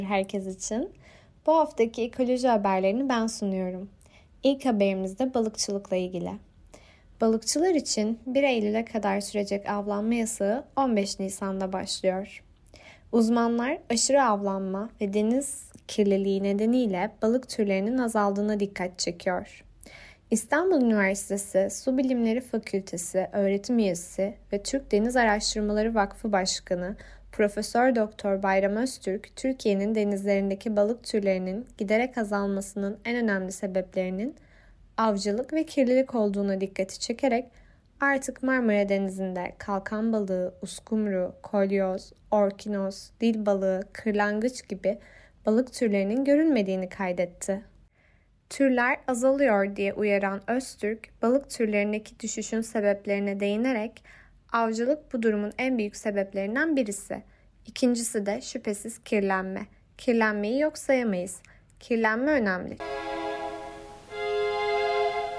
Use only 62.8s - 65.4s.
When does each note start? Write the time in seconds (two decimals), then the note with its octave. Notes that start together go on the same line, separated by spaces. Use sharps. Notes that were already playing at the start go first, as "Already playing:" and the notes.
Already playing: E4 G#4 C#5 F5 G#5
64.11 G#4 C5 F5 G#5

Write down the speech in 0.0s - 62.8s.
herkes için. Bu haftaki ekoloji haberlerini ben sunuyorum. İlk haberimiz de balıkçılıkla ilgili. Balıkçılar için 1 Eylül'e kadar sürecek avlanma yasağı 15 Nisan'da başlıyor. Uzmanlar aşırı avlanma ve deniz kirliliği nedeniyle balık türlerinin azaldığına dikkat çekiyor. İstanbul Üniversitesi Su Bilimleri Fakültesi öğretim üyesi ve Türk Deniz Araştırmaları Vakfı Başkanı Profesör Doktor Bayram Öztürk, Türkiye'nin denizlerindeki balık türlerinin giderek azalmasının en önemli sebeplerinin avcılık ve kirlilik olduğuna dikkati çekerek artık Marmara Denizi'nde kalkan balığı, uskumru, kolyoz, orkinos, dil balığı, kırlangıç gibi balık türlerinin görülmediğini kaydetti. Türler azalıyor diye uyaran Öztürk, balık türlerindeki düşüşün sebeplerine değinerek avcılık bu durumun en büyük sebeplerinden birisi. İkincisi de şüphesiz kirlenme. Kirlenmeyi yok sayamayız. Kirlenme önemli